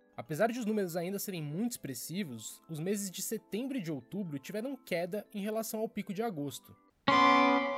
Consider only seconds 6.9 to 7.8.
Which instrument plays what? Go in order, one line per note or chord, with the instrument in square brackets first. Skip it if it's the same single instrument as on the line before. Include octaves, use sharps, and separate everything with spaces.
[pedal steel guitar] B3 C#4 [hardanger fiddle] C6 D6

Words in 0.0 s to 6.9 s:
Apesar de os números ainda serem muito expressivos, os meses de setembro e de outubro tiveram queda em relação ao pico de agosto.